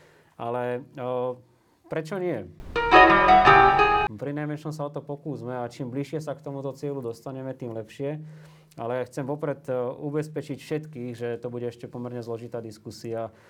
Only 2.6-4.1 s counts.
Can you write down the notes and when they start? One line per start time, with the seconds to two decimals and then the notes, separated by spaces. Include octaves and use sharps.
2.76 A#4
2.91 E4 F#4 G#4 C#5 D#5
3.10 G3
3.28 E5 F#5
3.45 A#2 C#3 G4
3.79 G#4